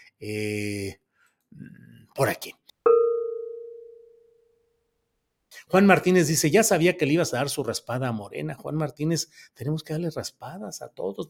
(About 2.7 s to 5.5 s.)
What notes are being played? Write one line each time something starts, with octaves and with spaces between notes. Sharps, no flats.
A4 A#4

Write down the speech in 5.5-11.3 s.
Juan Martínez dice, ya sabía que le ibas a dar su raspada a Morena. Juan Martínez, tenemos que darle raspadas a todos.